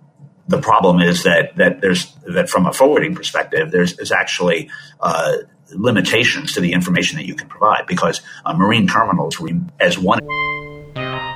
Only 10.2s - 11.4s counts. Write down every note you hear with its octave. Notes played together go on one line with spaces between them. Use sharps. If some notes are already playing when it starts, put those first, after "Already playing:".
Already playing: D3
C6
C3 D#5
A#5